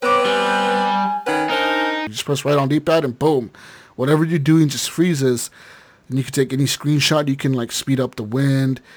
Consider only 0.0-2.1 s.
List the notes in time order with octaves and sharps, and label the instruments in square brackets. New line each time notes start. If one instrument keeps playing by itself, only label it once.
[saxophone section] B3 C4 B4 [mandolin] G4 D#5 D6 [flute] C#5
[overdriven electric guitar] G3 [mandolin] G4 [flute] G#5
[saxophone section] D#3 C#4 B4 [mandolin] F#5 [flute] G#5
[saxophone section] D4 A#4 C5 [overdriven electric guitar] D#4